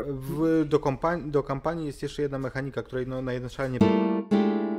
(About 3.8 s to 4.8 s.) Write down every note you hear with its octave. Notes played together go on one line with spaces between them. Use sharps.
G3 A3 A#3 E4 F4 A4
G#3 A3 D4 E4 F4 G4